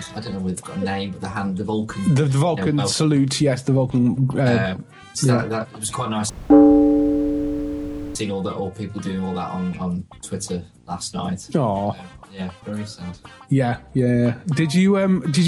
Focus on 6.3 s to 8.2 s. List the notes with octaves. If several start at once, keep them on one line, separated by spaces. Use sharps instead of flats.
D4 A4 C#5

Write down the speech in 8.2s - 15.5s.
seeing all that, all people doing all that on, on Twitter last night. Aw. Uh, yeah, very sad. yeah, yeah, yeah. Did you um did